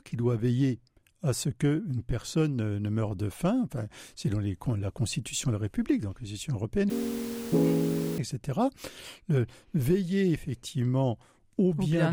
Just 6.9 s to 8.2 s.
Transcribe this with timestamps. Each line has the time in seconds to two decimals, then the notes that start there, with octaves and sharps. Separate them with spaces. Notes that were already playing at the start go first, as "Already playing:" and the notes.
Already playing: A#3 C#4 G4
7.52 E3 A#3 C#4 G#4 B4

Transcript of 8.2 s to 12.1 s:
etc. Le, veiller effectivement au, bien,